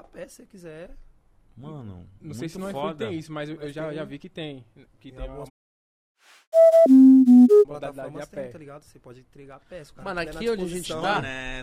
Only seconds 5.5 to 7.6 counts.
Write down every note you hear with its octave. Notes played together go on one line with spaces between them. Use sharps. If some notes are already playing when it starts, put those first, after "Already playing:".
E5
E5
C4
B3
G#4